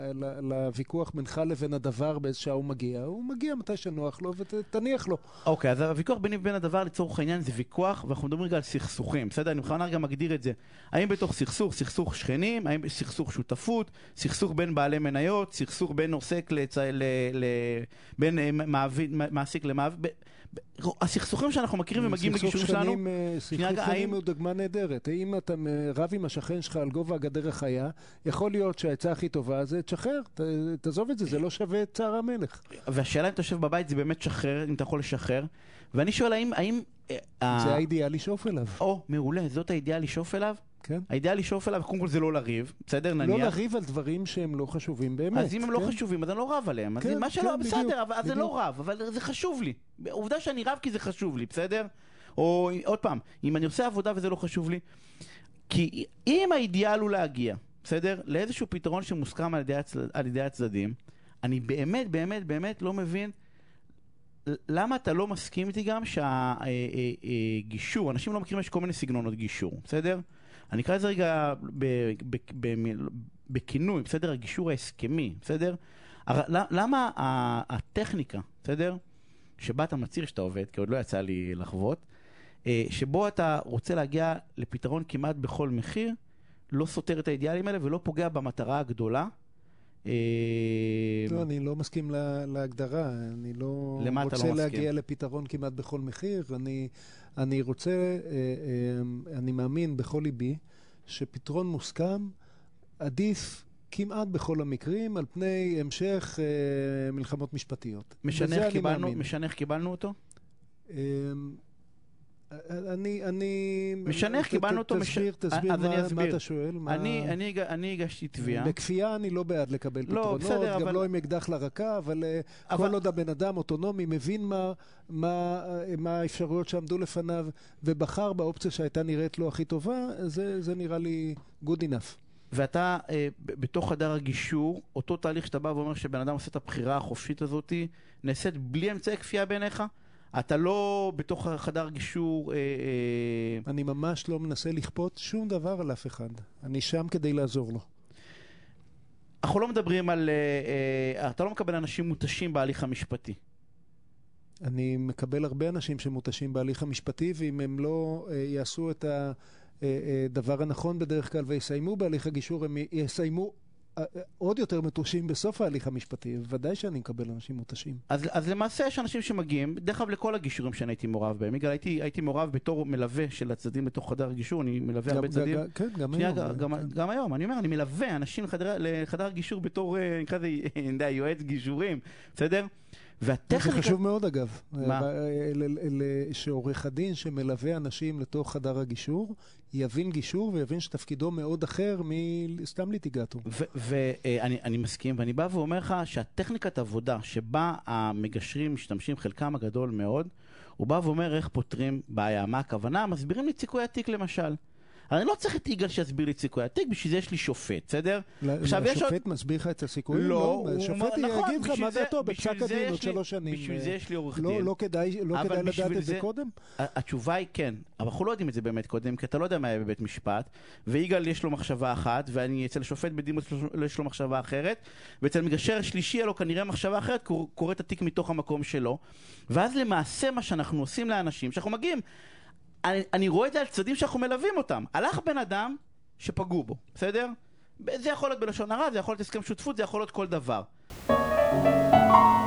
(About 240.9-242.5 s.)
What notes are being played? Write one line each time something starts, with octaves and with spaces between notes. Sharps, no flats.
D#2 C#5 D#5
D#5
D5 E5
C#3 F#3
D5 E5
A2 E5 F#5
C#6
A#5 C6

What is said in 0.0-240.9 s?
לוויכוח בינך לבין הדבר באיזה שעה הוא מגיע. הוא מגיע מתי שנוח לו ותניח לו. אוקיי, אז הוויכוח ביני ובין הדבר לצורך העניין זה ויכוח, ואנחנו מדברים רגע על סכסוכים, בסדר? אני בכוונה גם מגדיר את זה. האם בתוך סכסוך, סכסוך שכנים, האם סכסוך שותפות, סכסוך בין בעלי מניות, סכסוך בין עוסק לצ... ל... ל... בין אה, מעביד, מעסיק ב- הסכסוכים שאנחנו מכירים ומגיעים סכסוך לגישורים שלנו, אה, סכסוך שכנים הוא דוגמה נהדרת. אם אתה אה, רב עם השכן שלך על גובה הגדר החיה, יכול להיות שהעצה הכי טובה זה תשחרר, תעזוב את זה, זה לא שווה את צער המלך. והשאלה אם אתה יושב בבית זה באמת שחרר, אם אתה יכול לשחרר. ואני שואל האם, האם... אה, זה האידיאל לשאוף אליו, או, מעולה, זאת האידיאל לשאוף אליו? כן? האידיאל לשאוף אליו, קודם כל זה לא לריב, בסדר? לא נניח. לריב על דברים שהם לא חשובים באמת. אז אם הם לא כן? חשובים, אז אני לא רב עליהם. אז כן, מה שלא, כן, בסדר, בדיוק, אבל- אז זה בדיוק. לא רב, אבל זה חשוב לי. עובדה שאני רב כי זה חשוב לי, בסדר? או עוד פעם, אם אני עושה עבודה וזה לא חשוב לי, כי אם האידיאל הוא להגיע, בסדר? לאיזשהו פתרון שמוסכם על ידי, הצד, על ידי הצדדים, אני באמת, באמת, באמת לא מבין למה אתה לא מסכים איתי גם שהגישור, אנשים לא מכירים, יש כל מיני סגנונות גישור, בסדר? אני אקרא לזה רגע בכינוי, בסדר? הגישור ההסכמי, בסדר? הר- למה הטכניקה, בסדר? שבה אתה מצהיר שאתה עובד, כי עוד לא יצא לי לחוות, אה, שבו אתה רוצה להגיע לפתרון כמעט בכל מחיר, לא סותר את האידיאלים האלה ולא פוגע במטרה הגדולה. אה, לא, אני לא מסכים לה, להגדרה, אני לא לא רוצה? להגיע לפתרון כמעט בכל מחיר. אני, אני רוצה, אה, אה, אני מאמין בכל ליבי שפתרון מוסכם עדיף כמעט בכל המקרים על פני המשך מלחמות משפטיות. משנה איך קיבלנו אותו? אה, אני, אני... משנה איך קיבלנו אותו, תסביר, תסביר אני מה. אתה שואל. אני, אני, אני הגשתי תביעה. בכפייה אני לא בעד לקבל לא, פתרונות, גם לא עם אקדח לרקה, אבל, אה, כל עוד הבן אדם אוטונומי, מבין מה, מה, אה, מה האפשרויות שעמדו לפניו, ובחר באופציה שהייתה נראית לו הכי טובה, זה, זה נראה לי good enough. ואתה אה, בתוך חדר הגישור, אותו תהליך שאתה בא ואומר שבן אדם עושה את הבחירה החופשית הזאת, נעשית בלי אמצעי כפייה בעיניך? אתה לא בתוך חדר גישור... אה, אה, אני ממש לא מנסה לכפות שום דבר על אף אחד. אני שם כדי לעזור לו. אנחנו לא מדברים על... אה, אה, אתה לא מקבל אנשים מותשים בהליך המשפטי. אני מקבל הרבה אנשים שמותשים בהליך המשפטי, ואם הם לא אה, יעשו את הדבר הנכון בדרך כלל ויסיימו בהליך הגישור, הם יסיימו אה, אה, עוד יותר מתושים בסוף ההליך המשפטי. ודאי שאני מקבל אנשים מותשים. אז, אז למעשה יש אנשים שמגיעים, דרך אגב לכל הגישורים שאני הייתי מעורב בהם. יגאל, הייתי, הייתי מעורב בתור מלווה של הצדדים לתוך חדר הגישור, אני מלווה גם- הרבה צדדים. כן, גם שנייה, היום. גם, כן. גם היום, אני אומר, אני מלווה אנשים לחדר, לחדר גישור בתור, אה, נקרא לזה, יודע, יועץ גישורים, בסדר? זה והטכניקה... חשוב מאוד אגב, מה? אה, שעורך הדין שמלווה אנשים לתוך חדר הגישור, יבין גישור ויבין שתפקידו מאוד אחר מסתם ליטיגטור. ואני אני מסכים, ואני בא ואומר לך שהטכניקת עבודה שבה המגשרים משתמשים, חלקם הגדול מאוד, הוא בא ואומר איך פותרים בעיה. מה הכוונה? מסבירים לי את סיכוי התיק למשל. אני לא צריך את יגאל שיסביר לי את סיכוי התיק, בשביל זה יש לי שופט, בסדר? עוד- השופט מסביר לך את הסיכויים? לא, הוא השופט אומר, נכון, יגיד לך מה דעתו בפסק הדין עוד שלוש שנים. בשביל אה, זה יש לי עורך לא- דין. לא כדאי לא לדעת את זה קודם? התשובה היא כן, אבל אנחנו לא יודעים את זה באמת קודם, כי אתה לא יודע מה היה בבית משפט, ויגאל יש לו מחשבה אחת, ואני אצל שופט בדימוס יש לו מחשבה אחרת, ואצל מגשר שלישי היה לו כנראה מחשבה אחרת, כי הוא קורא את התיק מתוך המקום שלו, ואז למעשה מה שאנחנו עושים לאנשים, שאנחנו מגיעים, אני, רואה את זה על צדדים שאנחנו מלווים אותם, הלך בן אדם שפגעו בו, בסדר? זה יכול להיות בלשון הרע, זה יכול להיות הסכם שותפות, זה יכול להיות כל דבר.